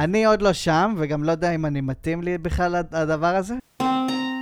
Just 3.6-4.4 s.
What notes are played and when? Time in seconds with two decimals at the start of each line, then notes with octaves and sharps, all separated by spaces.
3.80 C4
4.08 A#5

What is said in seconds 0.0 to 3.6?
אני עוד לא שם, וגם לא יודע אם אני מתאים לי בכלל הד- הדבר הזה,